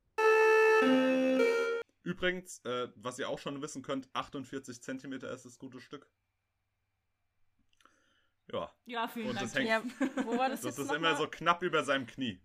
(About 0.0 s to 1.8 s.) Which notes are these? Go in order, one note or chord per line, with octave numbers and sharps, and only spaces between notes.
A4
C4
A#4